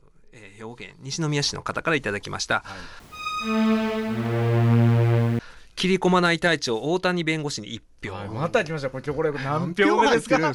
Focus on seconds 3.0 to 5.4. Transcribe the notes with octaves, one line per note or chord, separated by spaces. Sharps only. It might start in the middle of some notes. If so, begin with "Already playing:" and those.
D#6
A3
A#2